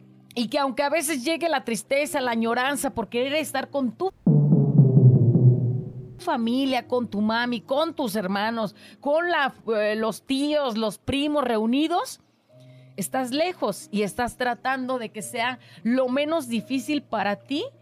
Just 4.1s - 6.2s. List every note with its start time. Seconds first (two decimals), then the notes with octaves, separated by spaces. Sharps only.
4.27 D3
4.52 C#3
4.78 C3
4.97 B2
5.09 A2
5.15 A#2
5.35 B2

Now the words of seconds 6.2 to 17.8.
familia, con tu mami, con tus hermanos, con eh, los tíos, los primos reunidos, estás lejos y estás tratando de que sea lo menos difícil para ti